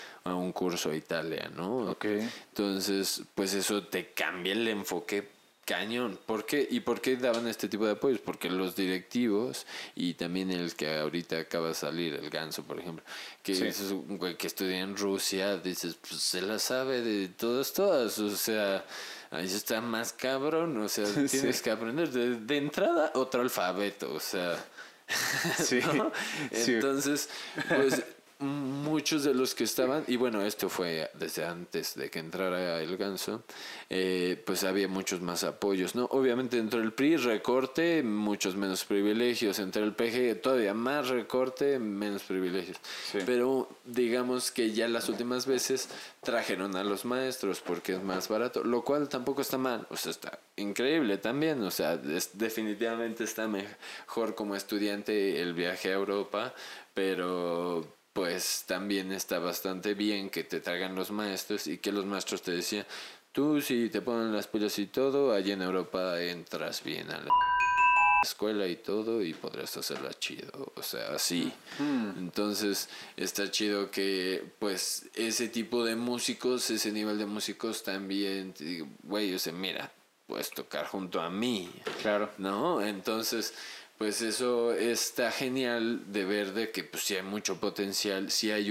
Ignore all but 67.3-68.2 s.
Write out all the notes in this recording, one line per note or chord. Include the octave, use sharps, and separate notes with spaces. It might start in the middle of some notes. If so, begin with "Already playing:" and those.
Already playing: B5
G6
G6 D#7
B5 E7
G#5 E7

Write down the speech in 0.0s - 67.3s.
a un curso a Italia, ¿no? Ok. Entonces, pues eso te cambia el enfoque Cañón. ¿Por qué? ¿Y por qué daban este tipo de apoyos? Porque los directivos y también el que ahorita acaba de salir, el ganso, por ejemplo, que es un güey que estudia en Rusia, dices, pues se la sabe de todas, todas. O sea, ahí está más cabrón. O sea, tienes que aprender de, entrada otro alfabeto. O sea. Sí. Entonces, pues muchos de los que estaban, y bueno, esto fue desde antes de que entrara el ganso, eh, pues había muchos más apoyos, ¿no? Obviamente dentro del PRI recorte, muchos menos privilegios, entre el PG todavía más recorte, menos privilegios. Pero digamos que ya las últimas veces trajeron a los maestros porque es más barato, lo cual tampoco está mal, o sea, está increíble también, o sea, definitivamente está mejor como estudiante el viaje a Europa, pero pues también está bastante bien que te traigan los maestros y que los maestros te decían, tú si te ponen las pilas y todo, allá en Europa entras bien a la